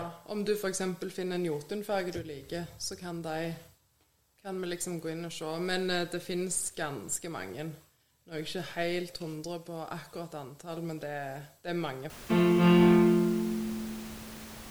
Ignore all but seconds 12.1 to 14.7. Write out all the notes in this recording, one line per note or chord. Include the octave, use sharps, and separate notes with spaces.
F3 A3
F3 A3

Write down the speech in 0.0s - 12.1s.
Ja, om du f.eks. finner en jotunfarge du liker, så kan de kan vi liksom gå inn og se. Men eh, det finnes ganske mange. Nå er jeg ikke helt 100 på akkurat antall, men det, er- det er mange